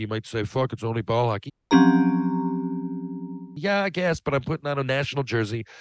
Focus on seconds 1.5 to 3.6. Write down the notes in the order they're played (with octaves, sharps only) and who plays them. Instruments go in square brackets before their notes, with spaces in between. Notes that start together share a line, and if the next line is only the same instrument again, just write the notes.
[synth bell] F3 F#3 C4 C#4 G4 A#5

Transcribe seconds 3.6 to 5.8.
Yeah, I guess, but I'm putting on a national jersey